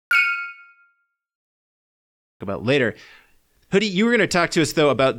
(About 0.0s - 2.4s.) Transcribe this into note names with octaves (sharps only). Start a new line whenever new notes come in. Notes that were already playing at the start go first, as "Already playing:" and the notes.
F6 C#7 D#7